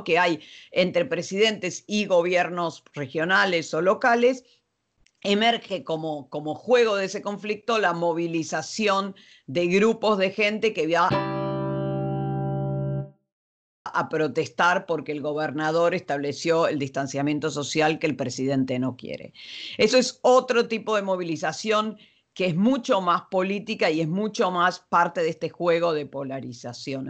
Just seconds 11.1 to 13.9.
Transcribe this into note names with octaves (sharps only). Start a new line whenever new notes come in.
C#2 G3 E4 D5 B5